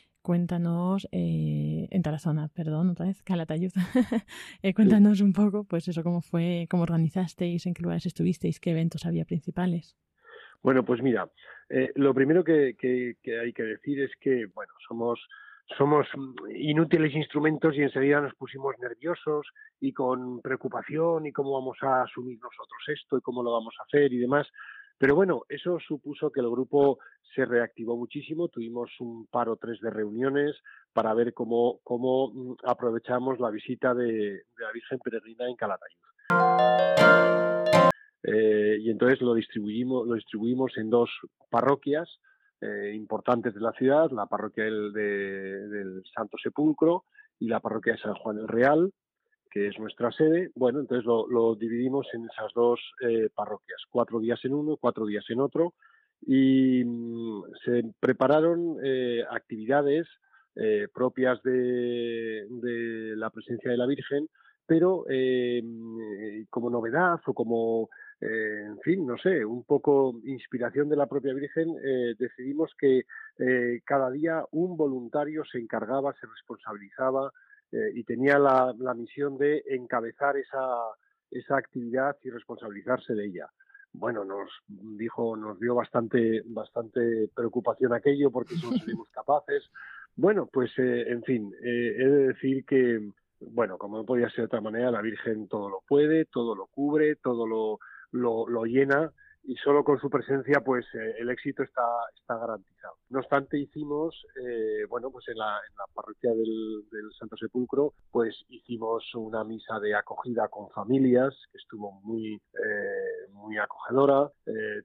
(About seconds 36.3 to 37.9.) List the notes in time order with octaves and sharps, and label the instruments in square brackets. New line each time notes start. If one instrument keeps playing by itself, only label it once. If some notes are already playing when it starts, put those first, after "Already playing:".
Already playing: [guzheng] F3 A#3 F4
[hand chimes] F#5
D#5
C#5
[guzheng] F3 A#3 F4 [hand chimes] D#5
[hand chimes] D#5
[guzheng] F3 C4 [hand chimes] C#5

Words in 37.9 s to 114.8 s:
Eh, y entonces lo distribuimos, lo distribuimos en dos parroquias eh, importantes de la ciudad, la parroquia del, de, Santo Sepulcro y la parroquia de San Juan el Real, que es nuestra sede. Bueno, entonces lo, lo dividimos en esas dos eh, parroquias, cuatro días en uno, cuatro días en otro, y mmm, se prepararon eh, actividades eh, propias de, de, la presencia de la Virgen, pero eh, como novedad o como, eh, en fin, no sé, un poco inspiración de la propia Virgen, eh, decidimos que eh, cada día un voluntario se encargaba, se responsabilizaba y tenía la, la, misión de encabezar esa, esa actividad y responsabilizarse de ella bueno, nos dijo, nos dio bastante, bastante preocupación aquello porque no seríamos capaces. Bueno, pues eh, en fin, eh, he de decir que, bueno, como no podía ser de otra manera, la Virgen todo lo puede, todo lo cubre, todo lo, lo, lo llena y solo con su presencia pues eh, el éxito está, está garantizado. No obstante hicimos, eh, bueno pues en la, en la parroquia del, del, Santo Sepulcro pues hicimos una misa de acogida con familias que estuvo muy, eh, muy acogedora, eh,